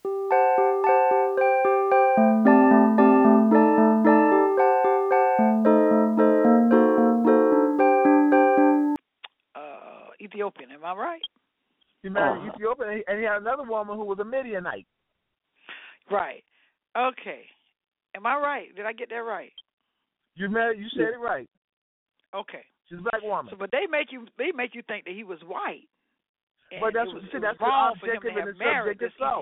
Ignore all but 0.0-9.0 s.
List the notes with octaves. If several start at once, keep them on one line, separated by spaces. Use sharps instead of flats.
G4
C5 F#5 A5
G4
C5 F#5 A5
G4
C5 G5
G4
C5 G5
A3
C4 G4 D5 A5
A3
C4 G4 D5 A5
A3
D#4 A4 D5 A5
A3
D#4 A4 D5 A5
G4
C5 F#5 A5
G4
C5 F#5 A5
A3
D#4 A4 C5 D#5
A3
D#4 A4 C5 D#5
A#3
D#4 F#4 A4 C5
A#3
D#4 F#4 A4 C5
D4
G4 C5 G5
D4
G4 C5 G5
D4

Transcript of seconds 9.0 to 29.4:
uh, Ethiopian. Am I right? He married uh-huh. Ethiopia, and he- and he had another woman who was a Midianite. Right. Okay. Am I right? Did I get that right? You married, you said it right. Okay. She's a black woman. So, but they make you they make you think that he was white. And But that's was, see, that's the wrong objective and the subjective thought.